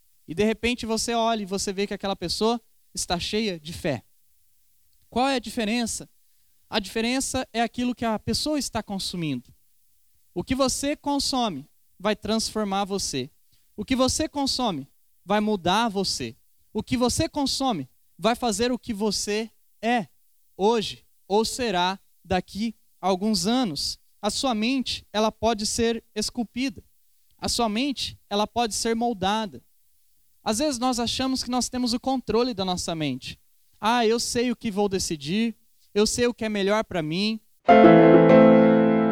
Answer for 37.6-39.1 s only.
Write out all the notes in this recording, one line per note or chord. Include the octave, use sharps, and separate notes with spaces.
A3 C4 F5
E3 E5
A3 C4
E3
A3 C4